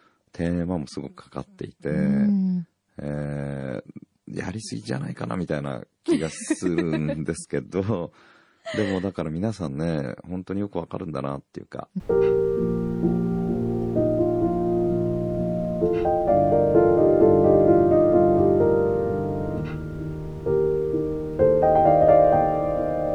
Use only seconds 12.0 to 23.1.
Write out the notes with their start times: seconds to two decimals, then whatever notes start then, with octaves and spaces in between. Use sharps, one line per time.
12.09 A#1 G4 A#4
12.56 A#2 F3
13.03 A#1
13.49 A#2 F3
13.96 A#1 D#4
14.19 F4
14.42 A#2 F3 F4
14.88 A#1
15.36 A#2 F3
15.81 A1 F4 A4
16.05 D#5 G5
16.27 G2 D3 D5 F5
16.52 A#4 D5
16.74 A1 F4 A4
16.97 D#4 G4
17.21 G2 D3 F4 A4
17.44 D#4 G4
17.67 A1 F4
17.91 D#4
18.13 G2 D3 F4
18.36 D#4 G4
18.60 A1 G4 A#4
19.06 G2 D3
19.54 D#2
20.00 D#3
20.46 D#2 G4 A#4
20.93 D#3
21.39 D#2 A4 C5
21.62 D#5 G5
21.75 G5
21.85 D#3 D5 F5
22.01 D#5
22.08 D5 F5
22.31 D#2 D#5 G5
22.78 D#3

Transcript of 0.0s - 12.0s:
テーマもすごくかかっていて、うん。えーやりすぎじゃないかなみたいな気がするんですけど、でもだから皆さんね、本当によくわかるんだなっていうか、う。